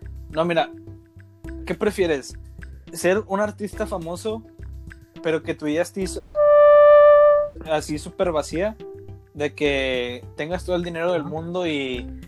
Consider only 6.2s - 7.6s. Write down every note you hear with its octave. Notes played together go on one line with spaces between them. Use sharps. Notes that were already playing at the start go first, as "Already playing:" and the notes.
D5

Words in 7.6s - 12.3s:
así súper vacía? De que tengas todo el dinero del mundo y...